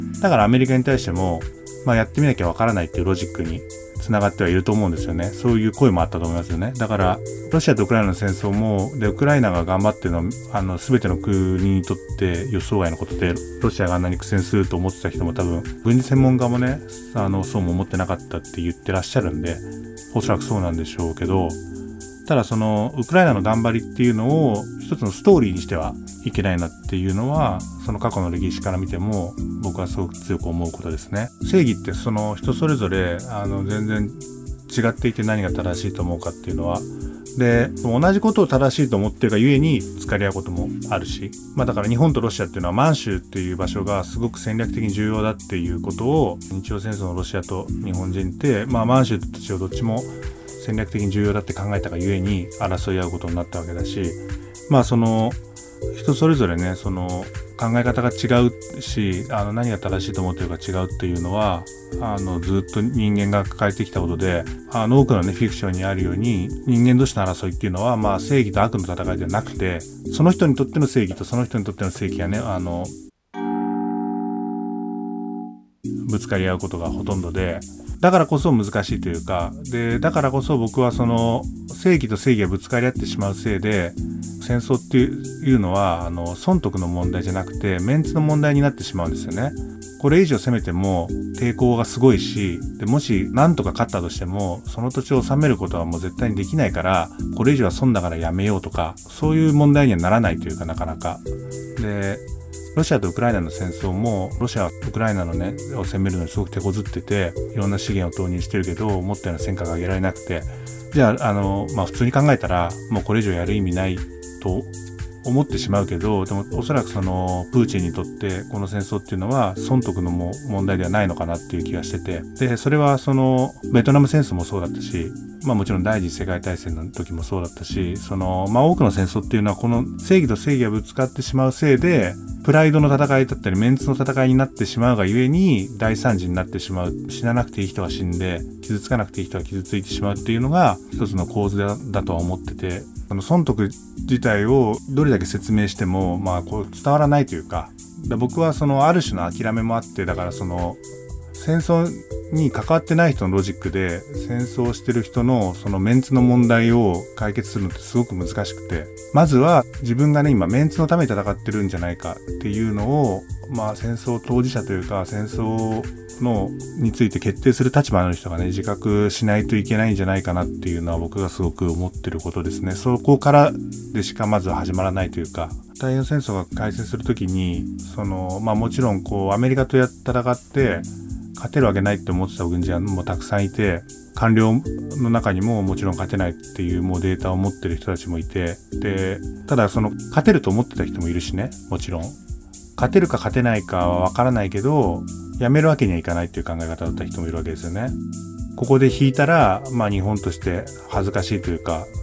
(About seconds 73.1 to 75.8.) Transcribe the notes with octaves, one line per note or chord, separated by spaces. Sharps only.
F#3 A#3 D4 G4 F#5 G#5